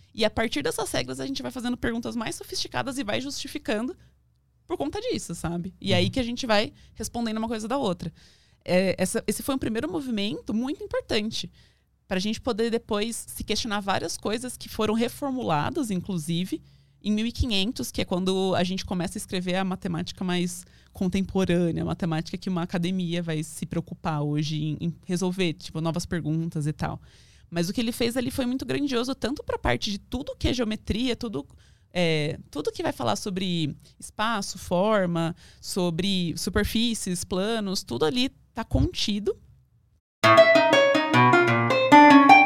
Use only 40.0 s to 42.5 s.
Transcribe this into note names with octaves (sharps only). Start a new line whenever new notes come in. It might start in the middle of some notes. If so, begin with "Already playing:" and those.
A2
E5
D#4
C#5
D#4
B2
F4
A#2
C5
D4
C#4
G5